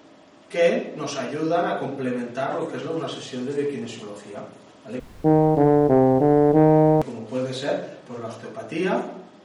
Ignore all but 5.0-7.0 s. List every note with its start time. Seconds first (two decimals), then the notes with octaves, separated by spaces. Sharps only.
5.25 D#3
5.57 D3
5.89 C3
6.20 D3
6.54 D#3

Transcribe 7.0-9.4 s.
como puede ser por la osteopatía,